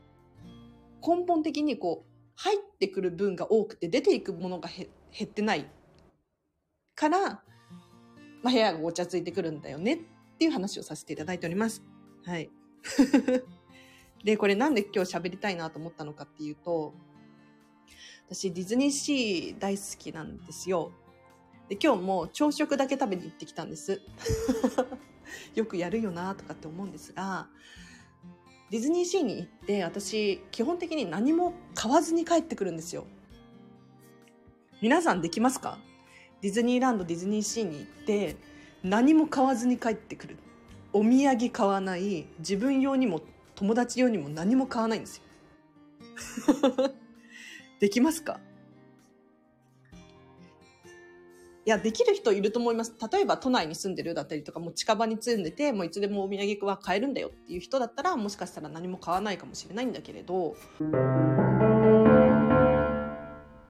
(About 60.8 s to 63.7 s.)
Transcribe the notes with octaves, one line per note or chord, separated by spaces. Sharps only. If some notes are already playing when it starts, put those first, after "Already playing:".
Already playing: D#3
C3
D#3
C2
A3
A3
D2
D2
D2